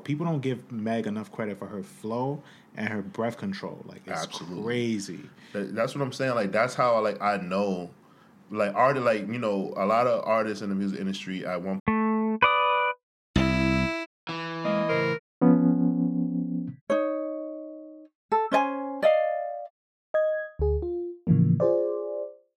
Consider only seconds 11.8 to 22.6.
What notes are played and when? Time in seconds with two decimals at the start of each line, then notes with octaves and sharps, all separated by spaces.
11.88 A3
12.42 B4 D5 D#6
13.36 C2 E4
14.29 E3
14.65 G#3 A#3 D#5
14.89 A2 C#3 A#4 C5
15.41 F3 B3 C#4
16.90 D#4 C#5
18.32 A4
18.51 C#4 C5 D5 G#5
19.02 D5 D#5 F5
20.14 D#5 G#6
20.59 D2 G#4
20.82 F4
21.27 A2 C#3 E3 F3 A#3
21.60 F4 G#4 C5 D5